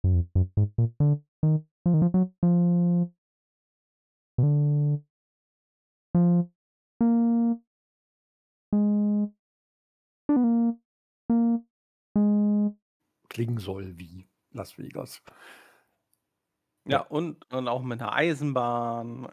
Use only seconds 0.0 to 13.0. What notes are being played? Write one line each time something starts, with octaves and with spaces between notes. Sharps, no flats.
F#2
F2
F#2
G#2
A#2
D3
D#3
F3
D#3
F3
F#3
F3
B2
D3
F3
A#3
G#3
D4
B3
A#3
A#3
G#3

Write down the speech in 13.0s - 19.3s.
klingen soll wie Las Vegas. Ja, und, und auch mit einer Eisenbahn.